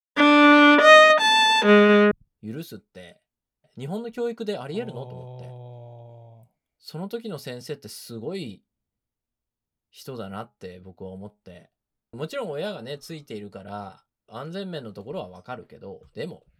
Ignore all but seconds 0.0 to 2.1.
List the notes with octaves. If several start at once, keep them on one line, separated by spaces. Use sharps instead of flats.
D4
D#5
A5
G#3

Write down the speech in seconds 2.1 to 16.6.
許すって日本の教育でありえるの？と思って思その時の先生ってすごい人だなって僕は思って。もちろん親がね、ついているから、安全面のところはわかるけど、でも、